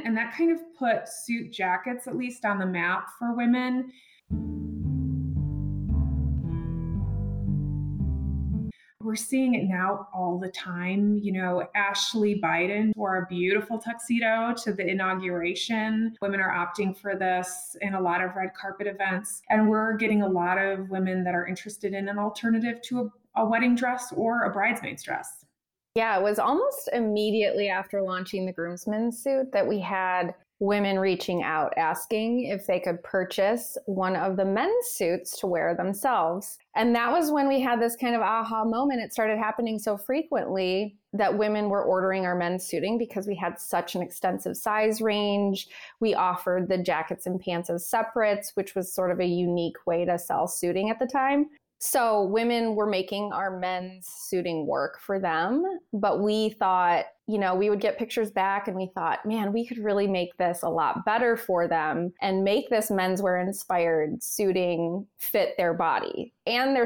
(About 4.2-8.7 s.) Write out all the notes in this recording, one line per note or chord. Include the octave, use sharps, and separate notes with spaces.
E2 E3 A3 D4
E2 D3 C4
G1 G2 D3
D2 C3 A3
E1 E2 E3
G1 G2 G3
G1 G2 D3
D2 C3 G3
E3 A3